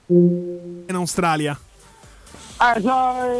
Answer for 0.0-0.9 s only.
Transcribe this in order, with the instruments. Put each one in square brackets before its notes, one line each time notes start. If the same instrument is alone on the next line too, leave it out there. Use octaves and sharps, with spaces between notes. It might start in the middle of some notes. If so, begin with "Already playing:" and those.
[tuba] F3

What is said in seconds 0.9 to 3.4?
in Australia? Eh, sono